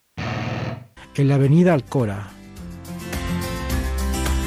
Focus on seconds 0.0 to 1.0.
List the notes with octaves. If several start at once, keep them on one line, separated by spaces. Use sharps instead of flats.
G#2 B2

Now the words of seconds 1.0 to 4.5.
en la avenida Alcora.